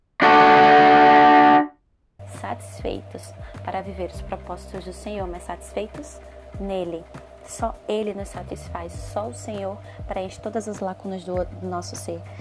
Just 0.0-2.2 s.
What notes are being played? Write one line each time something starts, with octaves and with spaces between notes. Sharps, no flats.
D4 F#4 A4